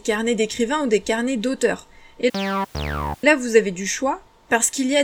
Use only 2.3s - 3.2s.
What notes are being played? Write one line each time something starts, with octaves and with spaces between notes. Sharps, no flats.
G3
D2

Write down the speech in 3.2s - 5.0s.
là vous avez du choix, parce qu'il y a